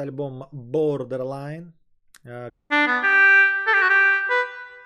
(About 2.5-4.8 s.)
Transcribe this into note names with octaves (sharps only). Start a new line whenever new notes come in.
D4
B3
G4
A4
G4
F#4
G4
B4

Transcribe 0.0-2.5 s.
альбом Borderline, э,